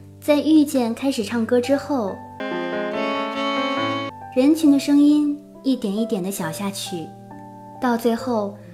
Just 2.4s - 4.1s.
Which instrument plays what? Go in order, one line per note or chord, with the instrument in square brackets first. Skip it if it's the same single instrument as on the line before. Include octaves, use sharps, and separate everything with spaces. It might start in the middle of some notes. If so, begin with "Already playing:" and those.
Already playing: [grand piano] G#3 [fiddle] C4
[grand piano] F3
G#3
[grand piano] A3 [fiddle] C#4
[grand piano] A3
[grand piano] A3 [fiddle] C#4
[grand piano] C4
A2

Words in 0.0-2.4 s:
在遇见开始唱歌之后，